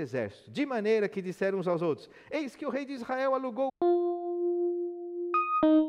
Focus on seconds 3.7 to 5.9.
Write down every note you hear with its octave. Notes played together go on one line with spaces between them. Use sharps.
F4
D#6
D#4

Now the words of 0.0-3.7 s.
exército, de maneira que disseram uns aos outros: Eis que o rei de Israel alugou